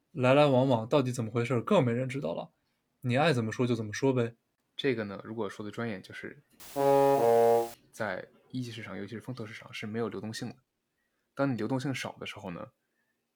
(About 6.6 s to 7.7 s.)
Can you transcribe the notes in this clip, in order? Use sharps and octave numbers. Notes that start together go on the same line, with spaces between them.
C#3
A#2